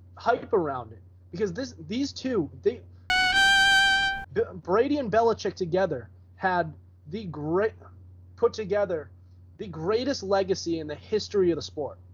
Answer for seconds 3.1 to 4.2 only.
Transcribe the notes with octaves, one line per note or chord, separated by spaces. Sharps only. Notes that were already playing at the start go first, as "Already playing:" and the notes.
Already playing: F#5
G5